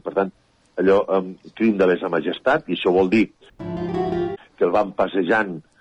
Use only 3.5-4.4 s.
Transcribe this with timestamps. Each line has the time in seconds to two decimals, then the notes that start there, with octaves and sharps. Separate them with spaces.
3.59 G#2 F3 D4 E4
3.77 D#4 F4
3.89 G4
3.94 E4 F#4
4.07 F#4
4.12 F4 G4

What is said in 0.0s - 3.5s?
per tant allò, um, crim de lesa majestat, i això vol dir